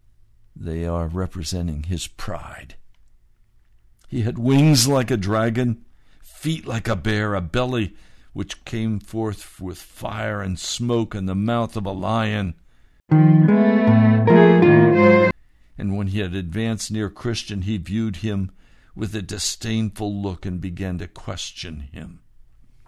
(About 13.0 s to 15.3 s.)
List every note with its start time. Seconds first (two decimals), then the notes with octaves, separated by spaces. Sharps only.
13.11 D#3 F3
13.48 G#3 A3 B3
13.87 A2
14.27 F3 A3 A#3 G#4 A#4
14.62 A2 D#3 A#3 F4
14.94 G#2 F#3 C5